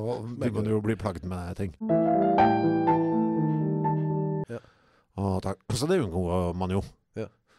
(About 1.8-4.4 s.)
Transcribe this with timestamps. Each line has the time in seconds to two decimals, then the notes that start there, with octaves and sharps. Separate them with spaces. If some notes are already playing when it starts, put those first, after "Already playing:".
Already playing: A3
1.89 E3 E5
2.06 F5
2.14 G3
2.22 F5
2.38 A2 G5
2.63 E3
2.87 E3 A5
3.12 A3
3.36 D#3
3.60 G3
3.84 D#3 A5
4.10 G3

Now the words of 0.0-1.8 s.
vil man jo bli plaget med ting.